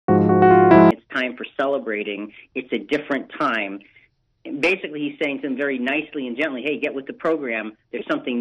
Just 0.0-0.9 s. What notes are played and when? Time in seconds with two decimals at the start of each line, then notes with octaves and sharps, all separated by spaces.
0.08 G#2 F3 G#3 F#4
0.29 F#4
0.42 F#4
0.51 F4
0.71 F3 G#3 E4